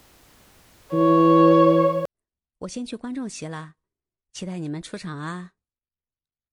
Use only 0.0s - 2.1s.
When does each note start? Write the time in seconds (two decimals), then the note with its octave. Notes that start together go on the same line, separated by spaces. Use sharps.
0.93 E3 C#5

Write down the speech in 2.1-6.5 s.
我先去观众席了，期待你们出场啊。”